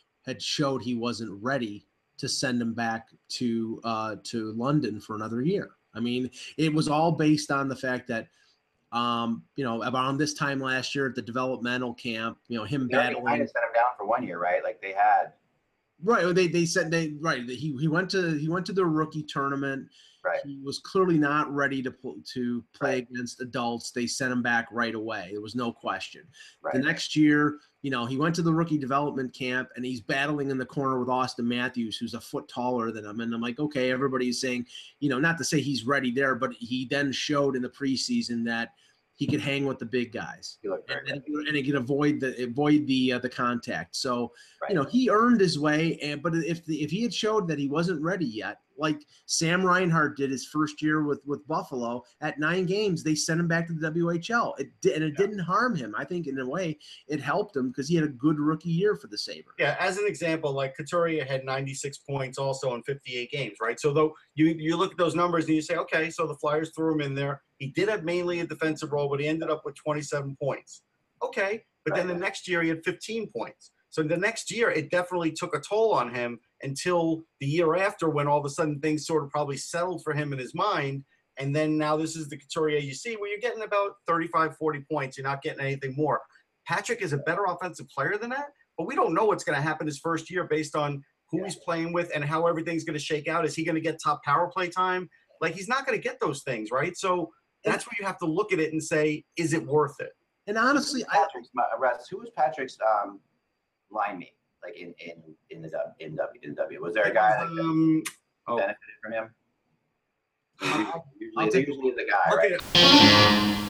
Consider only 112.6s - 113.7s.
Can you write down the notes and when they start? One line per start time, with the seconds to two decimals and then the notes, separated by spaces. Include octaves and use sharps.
112.75 F3
112.83 C#4
112.92 D4
113.00 G#2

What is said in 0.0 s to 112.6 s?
had showed he wasn't ready to send him back to uh, to London for another year. I mean, it was all based on the fact that um, you know around this time last year at the developmental camp, you know him They battling kind of set him down for one year, right? Like they had, Right. They they said they right. He he went to he went to the rookie tournament. Right. He was clearly not ready to pl- to play Right. against adults. They sent him back right away. There was no question. right? The next year, you know, he went to the rookie development camp and he's battling in the corner with Austin Matthews, who's a foot taller than him. And I'm like, okay, everybody's saying, you know, not to say he's ready there, but he then showed in the preseason that he could hang with the big guys looked and, and he could avoid the avoid the uh, the contact. So Right. you know he earned his way. And but if the, if he had showed that he wasn't ready yet, like Sam Reinhart did his first year with with Buffalo at nine games, they sent him back to the WHL. It did, and it Yeah. didn't harm him. I think in a way it helped him because he had a good rookie year for the Sabres. Yeah, as an example, like Couturier had 96 points also in 58 games, right? So though you you look at those numbers and you say, okay, so the Flyers threw him in there. He did have mainly a defensive role, but he ended up with 27 points. Okay, but then the next year he had 15 points. So the next year it definitely took a toll on him until the year after when all of a sudden things sort of probably settled for him in his mind. And then now this is the Couturier you see where you're getting about 35, 40 points. You're not getting anything more. Patrick is a better offensive player than that, but we don't know what's going to happen his first year based on who Yeah. he's playing with and how everything's going to shake out. Is he going to get top power play time? Like he's not going to get those things, right? So that's where you have to look at it and say, is it worth it? And honestly, I, Patrick's Russ, who was Patrick's um, line mate like in in in the W- in W in W? Was there a guy that Um, oh, benefited from him? I'll Usually, take- usually the guy, okay, right?